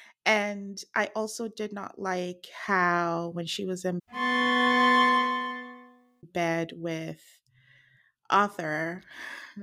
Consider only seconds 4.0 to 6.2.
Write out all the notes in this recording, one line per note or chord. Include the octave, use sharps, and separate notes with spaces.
B3 C6 C#6 A6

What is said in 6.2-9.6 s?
bed with Arthur